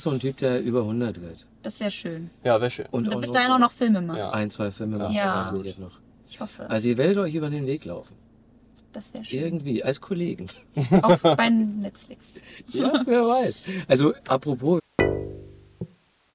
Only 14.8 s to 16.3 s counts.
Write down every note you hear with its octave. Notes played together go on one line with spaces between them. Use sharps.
G1 D2 B4